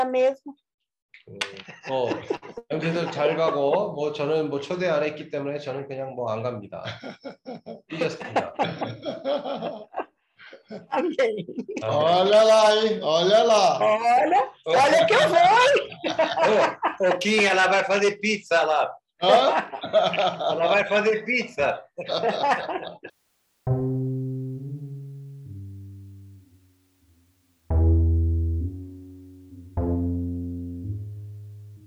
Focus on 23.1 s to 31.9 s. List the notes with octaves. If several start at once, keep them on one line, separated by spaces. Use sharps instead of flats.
C3
C#3
D3
C#3
G2
F#2
F2
F#2
E2
F2
F#2
F2
E2
E2
F#2
F2
F#2
F2
G#2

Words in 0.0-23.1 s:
mesmo. 어, 형제들 잘 가고 뭐 저는 뭐 초대 안 했기 때문에 저는 그냥 뭐안 갑니다. 삐졌습니다. Amém. 아, Olha lá, hein? Olha lá. Olha, olha que eu vou, hein? Ô, ô, Kim, ela vai fazer pizza lá. Hã? Ela vai fazer pizza.